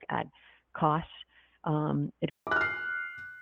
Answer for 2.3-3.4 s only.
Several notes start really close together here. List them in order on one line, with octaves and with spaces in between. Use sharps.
D6 F#6 F6 C7